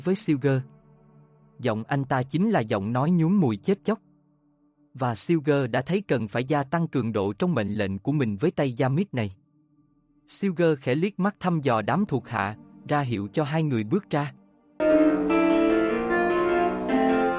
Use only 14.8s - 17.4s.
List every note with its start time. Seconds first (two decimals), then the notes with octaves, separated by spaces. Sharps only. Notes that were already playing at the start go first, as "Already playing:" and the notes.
Already playing: F3 D#4
14.90 D3
15.09 F#2
15.29 D4 E4
15.50 A3
15.70 F3
15.89 A#2
16.10 B1 F4
16.30 F#3
16.49 B2
16.69 B1
16.89 A3 C4
17.09 F3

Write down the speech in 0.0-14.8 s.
với Silger. Giọng anh ta chính là giọng nói nhuốm mùi chết chóc. Và Silger đã thấy cần phải gia tăng cường độ trong mệnh lệnh của mình với tay Yamit này. Silger khẽ liếc mắt thăm dò đám thuộc hạ, ra hiệu cho hai người bước ra.